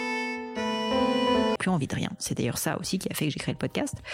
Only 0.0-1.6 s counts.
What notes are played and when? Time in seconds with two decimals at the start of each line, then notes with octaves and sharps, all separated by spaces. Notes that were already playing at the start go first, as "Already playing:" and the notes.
Already playing: B3 A4
0.56 A3 B4
0.91 C4
0.96 B3
1.27 B3
1.34 A3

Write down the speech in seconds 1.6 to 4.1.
plus envie de rien. C'est d'ailleurs ça aussi qui a fait que j'ai créé le podcast.